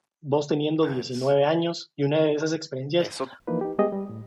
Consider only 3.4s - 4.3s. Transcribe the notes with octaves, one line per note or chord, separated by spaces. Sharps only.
E3 F3 A#3 D#4 E4 B4
D#4 G4
G3 G#3 B3 G4 G#4 D#5
G3
A2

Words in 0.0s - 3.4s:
vos teniendo 19 años y una de esas experiencias